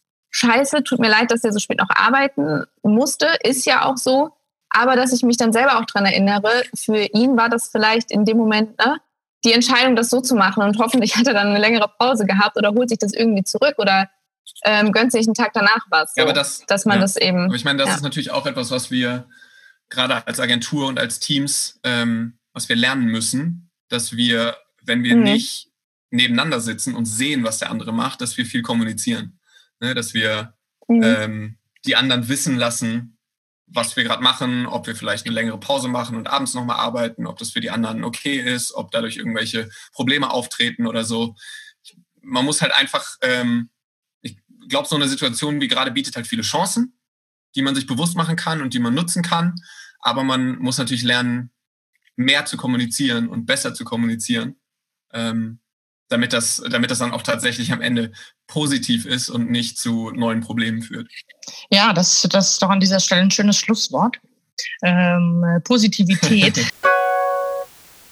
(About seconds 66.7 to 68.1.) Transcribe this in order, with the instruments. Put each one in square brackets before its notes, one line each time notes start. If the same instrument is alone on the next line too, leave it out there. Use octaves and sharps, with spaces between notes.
[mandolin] B4 C#5 F#5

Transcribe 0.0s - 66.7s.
scheiße, tut mir leid, dass der so spät noch arbeiten musste, ist ja auch so. Aber dass ich mich dann selber auch dran erinnere, für ihn war das vielleicht in dem Moment ne, die Entscheidung, das so zu machen. Und hoffentlich hat er dann eine längere Pause gehabt oder holt sich das irgendwie zurück oder ähm, gönnt sich einen Tag danach was. So, ja, aber das, dass man ja. das eben. Aber ich meine, das ja. ist natürlich auch etwas, was wir gerade als Agentur und als Teams, ähm, was wir lernen müssen, dass wir wenn wir mhm. nicht nebeneinander sitzen und sehen, was der andere macht, dass wir viel kommunizieren. Ne? Dass wir mhm. ähm, die anderen wissen lassen, was wir gerade machen, ob wir vielleicht eine längere Pause machen und abends nochmal arbeiten, ob das für die anderen okay ist, ob dadurch irgendwelche Probleme auftreten oder so. Man muss halt einfach, ähm, ich glaube, so eine Situation wie gerade bietet halt viele Chancen, die man sich bewusst machen kann und die man nutzen kann. Aber man muss natürlich lernen, mehr zu kommunizieren und besser zu kommunizieren ähm, damit, das, damit das dann auch tatsächlich am Ende positiv ist und nicht zu neuen Problemen führt. Ja, das, das ist doch an dieser Stelle ein schönes Schlusswort. Ähm, Positivität